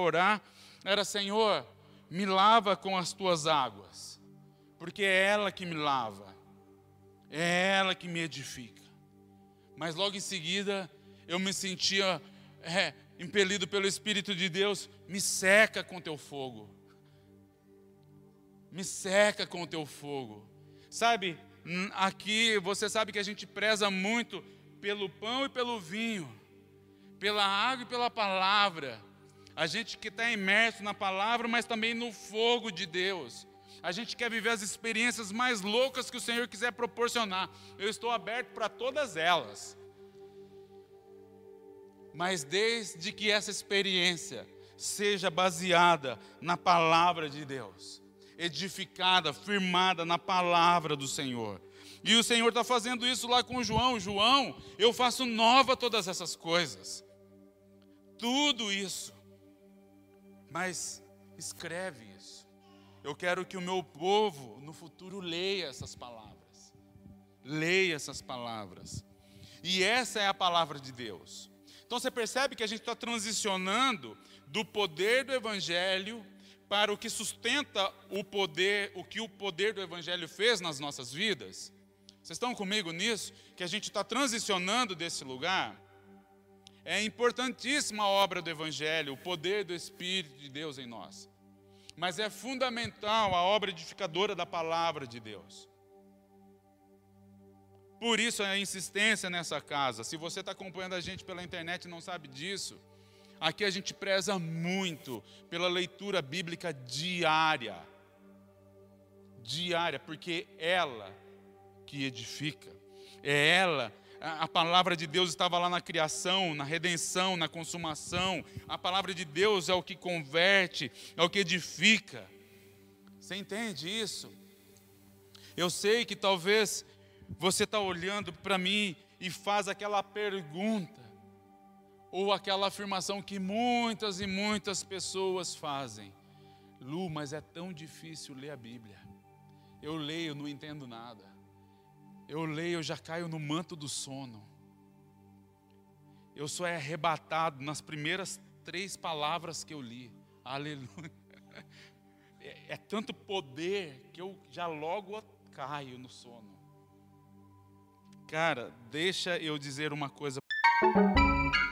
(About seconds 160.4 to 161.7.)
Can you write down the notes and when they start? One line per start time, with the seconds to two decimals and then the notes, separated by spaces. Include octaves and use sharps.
160.50 A6
160.64 A#5 C#6 G6 A#6 C7 C#7
160.82 A3 F#4 A5
160.95 G3 G4 G#4 D#5 F#5
161.15 G1 D2 C#4 B5 E6 D7
161.53 D#6 F6 F#6 G#6 C7 C#7